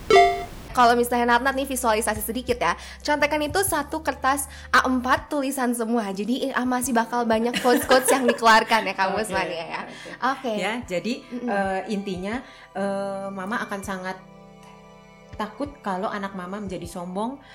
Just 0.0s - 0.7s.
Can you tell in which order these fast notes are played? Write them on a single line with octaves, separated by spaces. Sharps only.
A4 G4 F5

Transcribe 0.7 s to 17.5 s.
Kalau misalnya Natnat nih visualisasi sedikit ya, contekan itu satu kertas A4 tulisan semua. Jadi eh, masih bakal banyak quotes quotes yang dikeluarkan ya kampus Oke, mania ya. Oke. ya jadi eh, intinya eh, mama akan sangat takut kalau anak mama menjadi sombong,